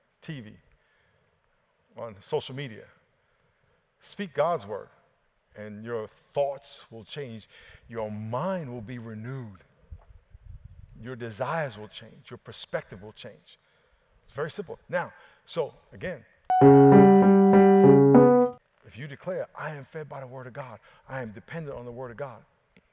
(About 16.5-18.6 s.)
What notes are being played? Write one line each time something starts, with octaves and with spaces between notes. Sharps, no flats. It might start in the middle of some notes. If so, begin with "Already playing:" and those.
Already playing: F#5
C#3
G3
G3
G3
C#3
B3